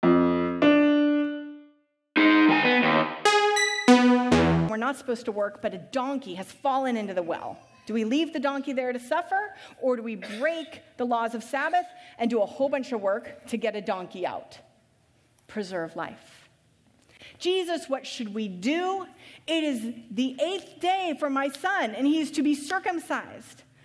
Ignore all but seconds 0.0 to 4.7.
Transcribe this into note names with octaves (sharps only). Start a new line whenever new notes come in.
F2
D4
D#4 G#4
D#3 G#5
B3
D#2
G#4
B6
B3
E2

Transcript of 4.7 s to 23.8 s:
we're not supposed to work, but a donkey has fallen into the well. Do we leave the donkey there to suffer, or do we break the laws of Sabbath and do a whole bunch of work to get a donkey out? Preserve life. Jesus, what should we do? It is the eighth day for my son, and he is to be circumcised.